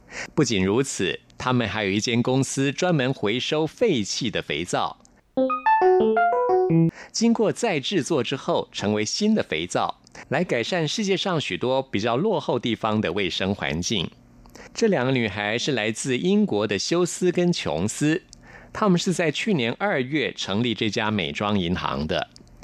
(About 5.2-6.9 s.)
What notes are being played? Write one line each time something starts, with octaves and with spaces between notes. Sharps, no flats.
C4
D#6
A5
F#4
A3
F5
B4
F#4
E3